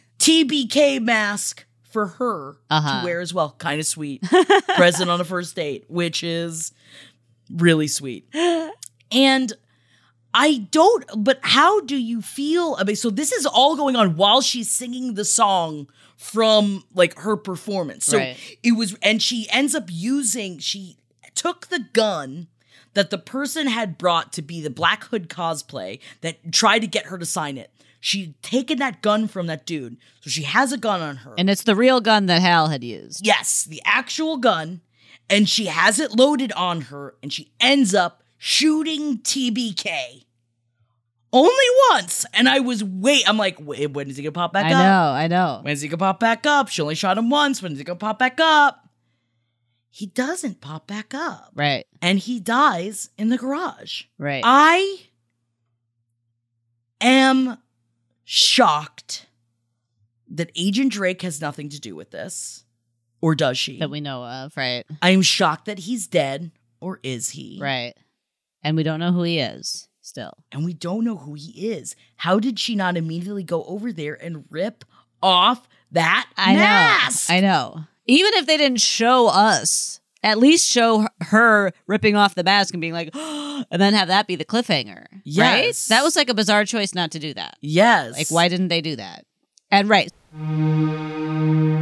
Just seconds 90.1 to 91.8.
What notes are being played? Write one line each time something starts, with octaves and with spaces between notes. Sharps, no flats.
D#3 D#4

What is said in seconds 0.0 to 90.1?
TBK mask for her Uh-huh. to wear as well. Kind of sweet. Present on a first date, which is really sweet. And I don't, but how do you feel about so this is all going on while she's singing the song from like her performance. So Right. it was, and she ends up using, she took the gun that the person had brought to be the Black Hood cosplay that tried to get her to sign it. She'd taken that gun from that dude. So she has a gun on her. And it's the real gun that Hal had used. Yes, the actual gun. And she has it loaded on her, and she ends up shooting TBK. Only once. And I was wait, I'm like, wait, when is he gonna pop back I up? I know, I know. When's he gonna pop back up? She only shot him once. When's he gonna pop back up? He doesn't pop back up. Right. And he dies in the garage. Right. I am shocked that Agent Drake has nothing to do with this. Or does she? that we know of, right? I am shocked that he's dead, or is he? Right. And we don't know who he is still. And we don't know who he is. How did she not immediately go over there and rip off that I mask? know. I know. Even if they didn't show us, at least show her- ripping off the mask and being like, and then have that be the cliffhanger. Right? Yes. That was like a bizarre choice not to do that. Yes. Like, why didn't they do that? And right.